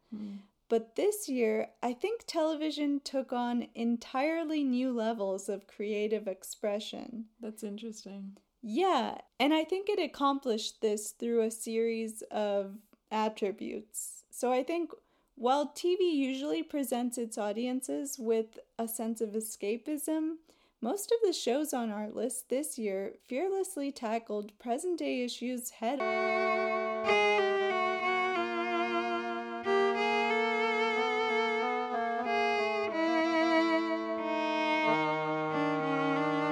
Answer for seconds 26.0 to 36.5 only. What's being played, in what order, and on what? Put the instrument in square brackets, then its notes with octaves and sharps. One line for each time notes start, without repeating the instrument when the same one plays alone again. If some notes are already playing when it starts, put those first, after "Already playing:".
Already playing: [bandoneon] A3 [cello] F#4
[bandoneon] G#3 [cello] G#4
[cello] G4
[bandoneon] G#3
[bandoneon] A3 [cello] F#4
[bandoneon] A#3 [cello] F#4
[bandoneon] A#3 [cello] F4
[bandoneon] A#3 [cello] G4
[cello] G#4
A4
[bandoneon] B3
A#3
B3
A#3
B3
[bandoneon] A#3 [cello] G#4
[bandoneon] A3
[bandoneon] G#3 [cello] E4
[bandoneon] A#3
A#3
A#3
A3
[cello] D#4
[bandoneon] D#3
[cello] D4
C#4
D4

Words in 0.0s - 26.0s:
Hmm. But this year, I think television took on entirely new levels of creative expression. That's interesting. Yeah, and I think it accomplished this through a series of attributes. So I think while TV usually presents its audiences with a sense of escapism, most of the shows on our list this year fearlessly tackled present day issues head